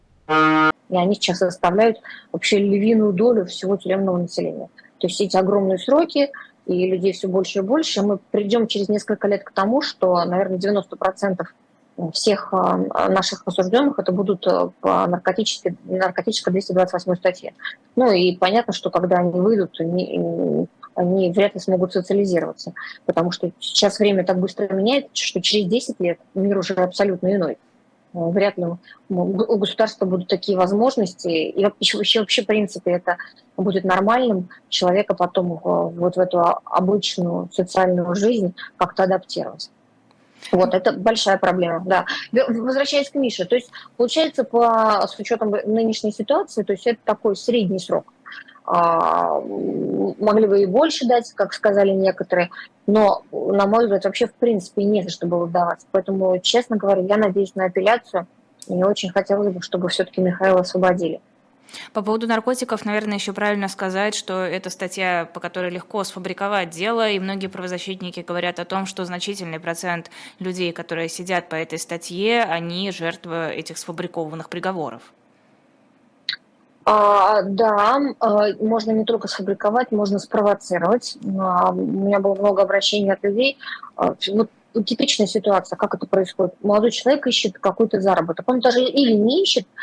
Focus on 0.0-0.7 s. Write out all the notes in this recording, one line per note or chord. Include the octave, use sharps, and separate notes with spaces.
D#3